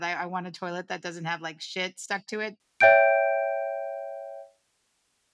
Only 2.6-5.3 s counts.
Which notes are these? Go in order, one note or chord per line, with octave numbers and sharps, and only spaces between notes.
C#5 E5 G5 G6 D7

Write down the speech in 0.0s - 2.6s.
I want a toilet that doesn't have like shit stuck to it.